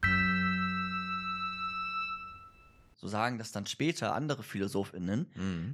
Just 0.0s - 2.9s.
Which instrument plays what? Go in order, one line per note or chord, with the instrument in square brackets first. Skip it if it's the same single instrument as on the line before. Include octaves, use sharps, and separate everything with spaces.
[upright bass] F#2 [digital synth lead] E6 [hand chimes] G6 B6